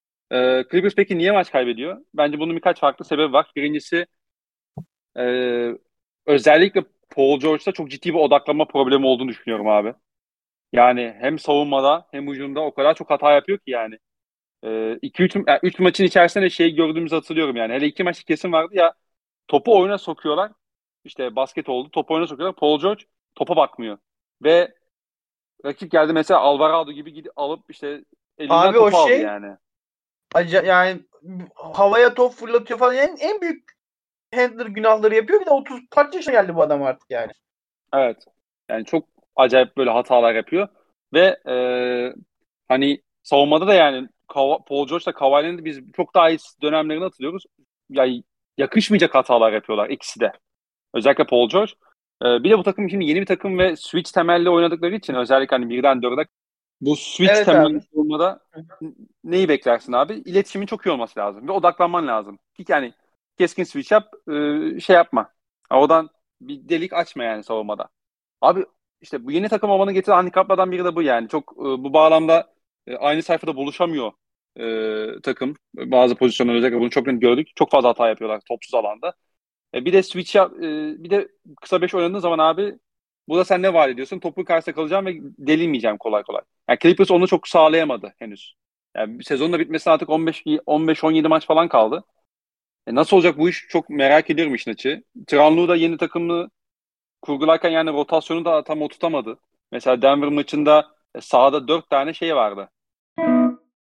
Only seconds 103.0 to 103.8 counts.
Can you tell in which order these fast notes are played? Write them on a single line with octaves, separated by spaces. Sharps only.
E4 D#4 B3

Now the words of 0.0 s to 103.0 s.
e, Clippers peki niye maç kaybediyor? Bence bunun birkaç farklı sebebi var. Birincisi e, özellikle Paul George'da çok ciddi bir odaklanma problemi olduğunu düşünüyorum abi. Yani hem savunmada hem hücumda o kadar çok hata yapıyor ki yani. 2-3 e, yani üç maçın içerisinde şey gördüğümüzü hatırlıyorum yani. Hele iki maç kesin vardı ya topu oyuna sokuyorlar. İşte basket oldu. Topu oyuna sokuyorlar. Paul George topa bakmıyor. Ve rakip geldi mesela Alvarado gibi gidip alıp işte elinden Abi topu o şey, yani. Acı, yani havaya top fırlatıyor falan. En, en büyük handler günahları yapıyor. Bir de 30 kaç yaşına geldi bu adam artık yani. Evet. Yani çok acayip böyle hatalar yapıyor. Ve e, hani savunmada da yani Paul George'la Kawhi'nin biz çok daha iyi dönemlerini hatırlıyoruz. Yani yakışmayacak hatalar yapıyorlar ikisi de. Özellikle Paul George. Ee, bir de bu takım şimdi yeni bir takım ve switch temelli oynadıkları için özellikle hani birden dörde bu switch evet, temelli olmada neyi beklersin abi? İletişimin çok iyi olması lazım ve odaklanman lazım. Yani keskin switch yap, e, şey yapma. Odan bir delik açma yani savunmada. Abi işte bu yeni takım olmanın getirdiği handikaplardan biri de bu yani. Çok e, bu bağlamda e, aynı sayfada buluşamıyor e, takım. Bazı pozisyonlar özellikle bunu çok net gördük. Çok fazla hata yapıyorlar topsuz alanda. E, bir de switch yap, e, bir de kısa beş oynadığın zaman abi burada sen ne vaat ediyorsun? Topu karşısında kalacağım ve delinmeyeceğim kolay kolay. Yani Clippers onu çok sağlayamadı henüz. Yani sezonun da bitmesine artık 15 15-17 maç falan kaldı. E nasıl olacak bu iş çok merak ediyorum işin açı. Tranlu da yeni takımı kurgularken yani rotasyonu da tam oturtamadı. Mesela Denver maçında e, sahada dört tane şey vardı.